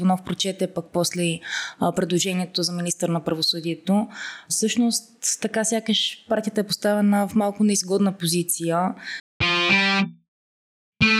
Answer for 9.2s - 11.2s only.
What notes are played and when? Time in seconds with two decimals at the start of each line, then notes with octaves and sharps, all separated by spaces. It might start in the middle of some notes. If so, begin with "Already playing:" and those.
9.42 F3
9.69 G3
11.02 A3